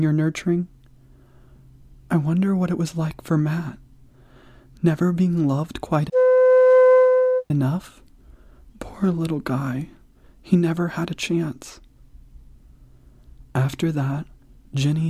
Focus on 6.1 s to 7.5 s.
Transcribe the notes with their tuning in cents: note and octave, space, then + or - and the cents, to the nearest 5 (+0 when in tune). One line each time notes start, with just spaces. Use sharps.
C5 -45